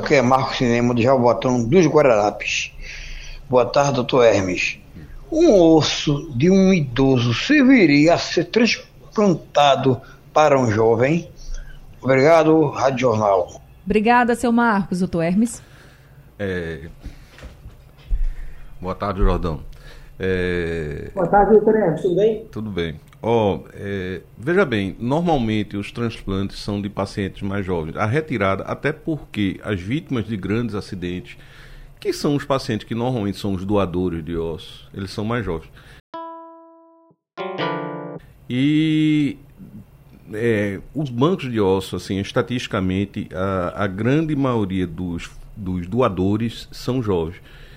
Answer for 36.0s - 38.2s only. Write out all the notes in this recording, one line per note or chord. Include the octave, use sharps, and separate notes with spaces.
E4
F#3 G3 F4
D3 E3 F3 D4 A#4 B4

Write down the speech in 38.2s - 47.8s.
E é, os bancos de ossos, assim, estatisticamente, a, a grande maioria dos, dos doadores são jovens.